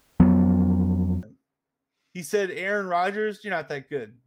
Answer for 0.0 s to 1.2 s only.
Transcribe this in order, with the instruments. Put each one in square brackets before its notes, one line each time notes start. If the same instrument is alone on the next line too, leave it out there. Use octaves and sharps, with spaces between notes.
[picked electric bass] F2 F#3 B3